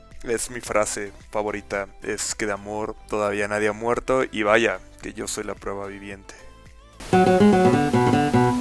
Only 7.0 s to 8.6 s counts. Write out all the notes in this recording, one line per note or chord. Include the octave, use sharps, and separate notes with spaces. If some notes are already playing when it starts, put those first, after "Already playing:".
F#3
F#3
G#3
F#3
B2
D3
B2
D#3
D3
B2